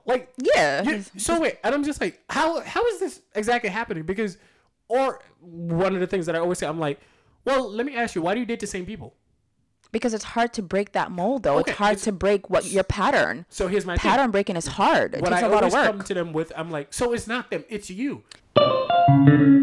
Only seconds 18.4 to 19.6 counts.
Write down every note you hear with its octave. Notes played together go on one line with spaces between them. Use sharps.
D5
C5
F5
C#3
D3
C#4